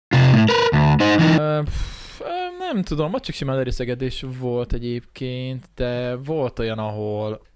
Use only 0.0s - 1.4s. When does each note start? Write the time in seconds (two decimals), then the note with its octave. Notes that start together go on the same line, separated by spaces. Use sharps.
0.13 C3 F4
0.33 A2
0.49 A#4 B4
0.73 D2
1.00 D#4 C5
1.19 E3 D#4